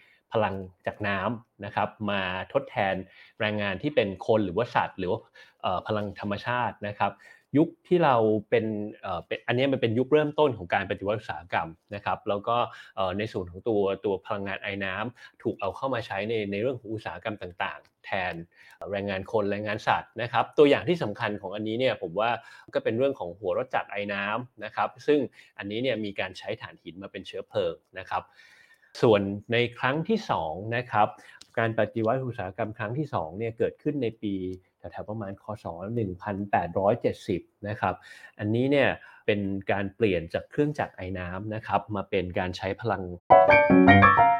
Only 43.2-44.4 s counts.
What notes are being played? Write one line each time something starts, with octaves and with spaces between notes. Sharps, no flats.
C#5 E5 F#5 B5
D5 A5 G6 C#7 D7
F#3 C#4
G2 F5 A#6 C#7 D7 G7
C#6 D6 E6 G#6 A6 D7
F5 A#5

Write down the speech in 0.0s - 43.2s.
พลังจากน้ำนะครับมาทดแทนแรงงานที่เป็นคนหรือว่าสัตว์ หรือว่าพลังธรรมชาตินะครับยุคที่เราเป็นอันนี้มันเป็นยุคเริ่มต้นของการปฏิวัติอุตสาหกรรมนะครับ แล้วก็ในส่วนของตัวตัวพลังงานไอ้น้ำถูกเอาเข้ามาใช้ในในเรื่องของอุตสาหกรรมต่างๆ แทนแรงงานคนแรงงานสัตว์นะครับ ตัวอย่างที่สำคัญของอันนี้เนี่ยผมว่าก็เป็นเรื่องของหัวรถจักรไอ้น้ำนะครับ ซึ่งอันนี้เนี่ยมีการใช้ถ่านหินมาเป็นเชื้อเพลิงนะครับส่วนในครั้งที่ 2นะครับ การปฏิวัติอุตสาหกรรมครั้งที่2เนี่ยเกิดขึ้นในปี แถวๆประมาณคศ 1870นะครับ อันนี้เนี่ยเป็นการเปลี่ยนจากเครื่องจักรไอ้น้ำนะครับมาเป็นการใช้พลัง